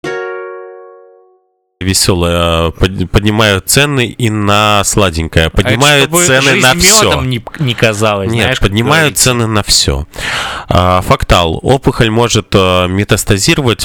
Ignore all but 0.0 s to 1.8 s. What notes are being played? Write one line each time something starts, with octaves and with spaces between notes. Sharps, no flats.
F#4 A#4 C#5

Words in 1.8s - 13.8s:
Веселая. Поднимают цены и на сладенькое. Поднимают цены на все. не, казалось. Нет, поднимают цены на все. А, фактал. Опухоль может э, метастазировать